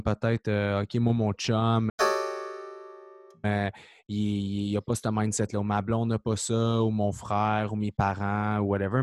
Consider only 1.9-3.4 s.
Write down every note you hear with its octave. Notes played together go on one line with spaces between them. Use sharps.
F#4 G4 A4 C#5 D#5 F#5